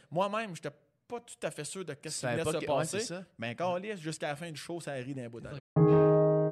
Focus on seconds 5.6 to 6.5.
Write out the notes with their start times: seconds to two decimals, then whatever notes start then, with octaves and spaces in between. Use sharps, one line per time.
5.76 D#3 G#4
5.93 D#4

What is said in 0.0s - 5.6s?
Moi-même, j'étais pas tout à fait sûr de qu'est-ce qui venait de se que- passer. Mais quand on lit jusqu'à la fin du show, ça rit d'un bout l'autre.